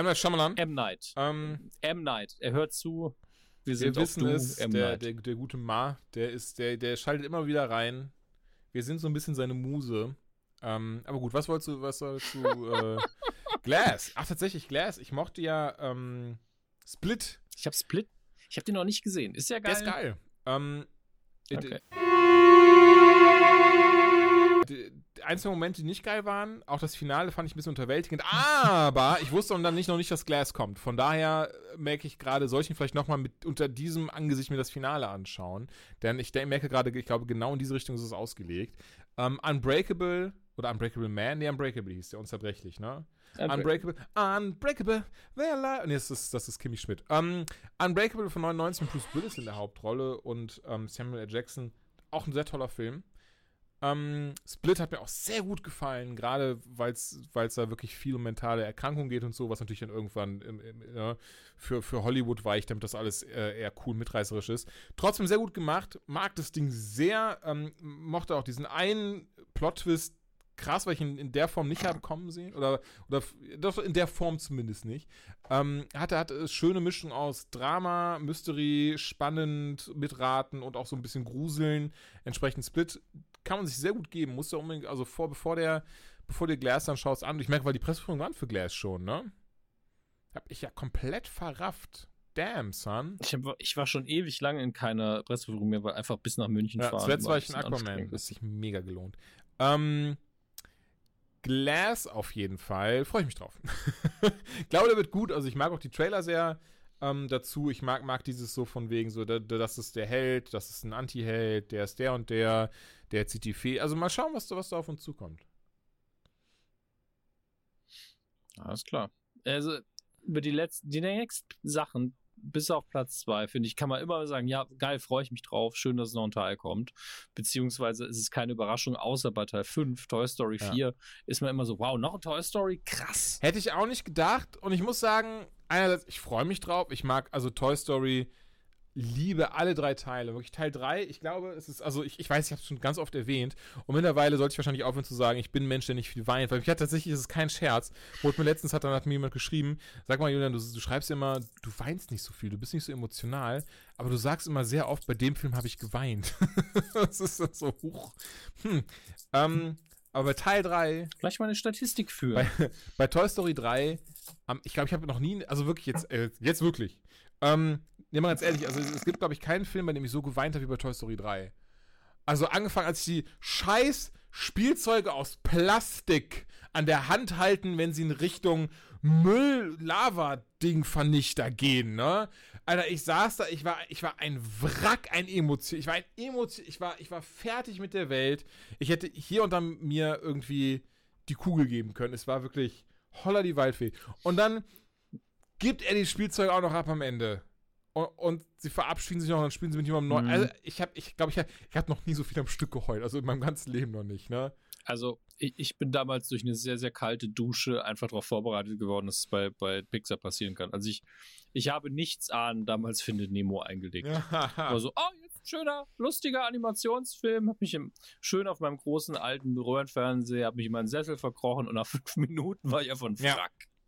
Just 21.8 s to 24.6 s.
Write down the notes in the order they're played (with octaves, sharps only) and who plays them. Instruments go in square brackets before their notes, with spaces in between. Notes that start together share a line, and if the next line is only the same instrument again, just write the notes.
[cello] F4 F#4